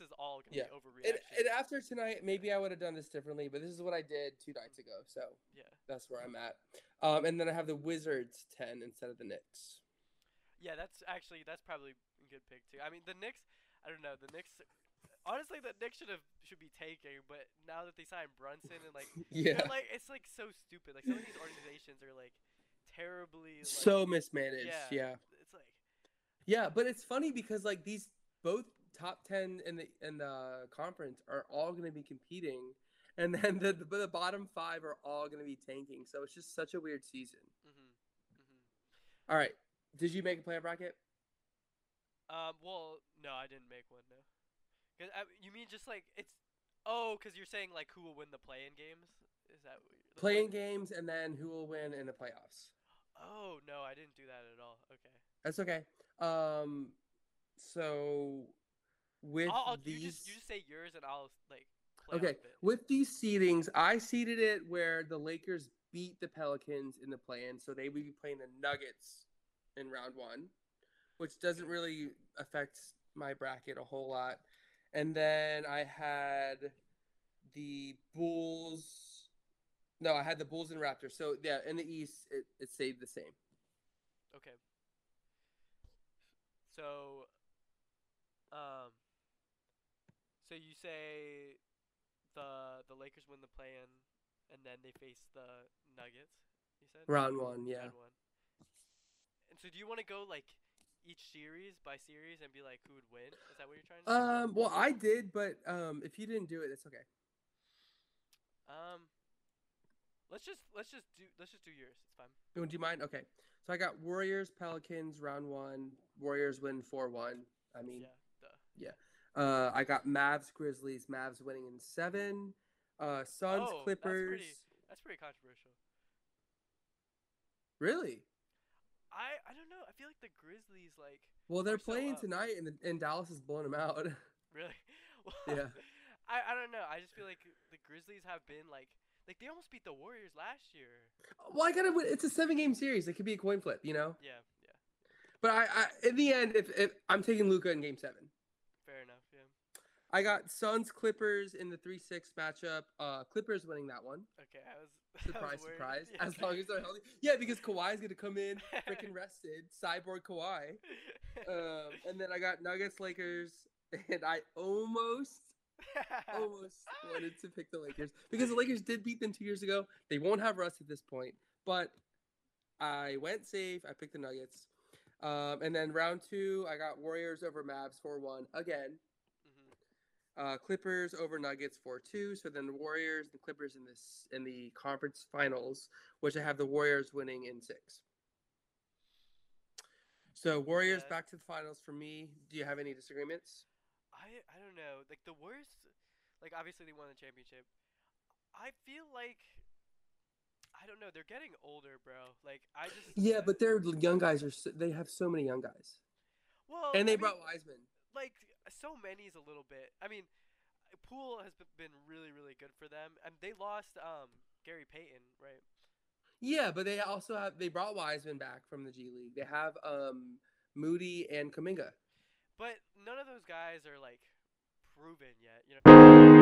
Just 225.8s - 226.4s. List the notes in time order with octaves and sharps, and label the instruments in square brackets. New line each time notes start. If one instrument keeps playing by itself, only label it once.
[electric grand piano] D#3 B3 D#4 G#4 C5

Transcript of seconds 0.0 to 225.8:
is all gonna Yeah. be And, overreaction. and after tonight, maybe I would have done this differently, but this is what I did two nights ago. So yeah, that's where I'm at. Um, and then I have the Wizards ten instead of the Knicks. yeah. That's actually that's probably a good pick too. I mean, the Knicks. I don't know. The Knicks. Honestly, the Knicks should have should be taking, but now that they signed Brunson and like, Yeah, like it's like so stupid. Like some of these organizations are like terribly like, so mismanaged. yeah, yeah. It's like Yeah, but it's funny because like these both top ten in the in the conference are all going to be competing, and then the the, the bottom five are all going to be tanking. So it's just such a weird season. hmm hmm All right, did you make a player bracket? Um. Well, no, I didn't make one. No. Cause I, you mean just like it's. Oh, cause you're saying like who will win the play-in games? Is that Play-in games and then who will win in the playoffs. Oh no, I didn't do that at all. Okay. That's okay. Um, so with I'll, I'll these, you just you just say yours and I'll like. Okay, with these seedings, I seeded it where the Lakers beat the Pelicans in the play-in, so they would be playing the Nuggets in round one, which doesn't really affect my bracket a whole lot. And then I had the Bulls. No, I had the Bulls and Raptors. So yeah, in the East, it, it stayed the same. Okay. So, um, so you say the the Lakers win the play-in, and then they face the Nuggets. You said Round one, yeah. Round one. And so, do you want to go like each series by series and be like who would win? Is that what you're trying to say? Um, well, I did, but um, if you didn't do it, it's okay. Um, let's just let's just do let's just do yours. It's fine. Do you mind? Okay. So I got Warriors, Pelicans, round one. Warriors win 4 1. I mean, Yeah. Duh. uh, I got Mavs, Grizzlies, Mavs winning in seven. Uh, Suns, Oh, that's Clippers. pretty- That's pretty controversial. Really? I I don't know. I feel like the Grizzlies like Well, they're Or so playing tonight, and, and Dallas is blowing them out. really. well, Yeah. I I don't know. I just feel like the Grizzlies have been like like they almost beat the Warriors last year. well, I gotta win. It's a seven game series. It could be a coin flip, you know. Yeah. Yeah. But I, I in the end, if, if I'm taking Luka in game seven, Fair enough. Yeah. I got Suns, Clippers in the three six matchup. Uh, Clippers winning that one. Okay. I was I was Surprise, surprise. Yeah. As long as they're healthy. Yeah, because Kawhi's gonna come in freaking rested, cyborg Kawhi. Um, and then I got Nuggets, Lakers, and I almost, almost wanted to pick the Lakers because the Lakers did beat them two years ago. They won't have Russ at this point, but I went safe. I picked the Nuggets. Um, and then round two, I got Warriors over Mavs 4 1 again. Mhm. Uh, Clippers over Nuggets 4 2. So then the Warriors and Clippers in this in the conference finals, which I have the Warriors winning in six. So Warriors Yeah. back to the finals for me. Do you have any disagreements? I I don't know. Like the worst. Like obviously they won the championship. I feel like. I don't know. They're getting older, bro. Like I just. Yeah, but their young guys are so, they have so many young guys, well, and they I mean, brought Wiseman. like so many is a little bit. I mean, Poole has been really really good for them, and they lost um Gary Payton, right? Yeah, but they also have they brought Wiseman back from the G League. They have um Moody and Kuminga. But none of those guys are like proven yet. You know